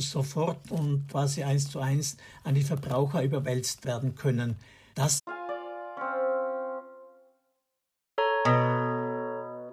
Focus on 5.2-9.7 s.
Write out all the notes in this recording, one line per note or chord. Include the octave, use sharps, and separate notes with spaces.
F4 F5 G#5
D5
C4 C#4
A4 C#5 A#5
B2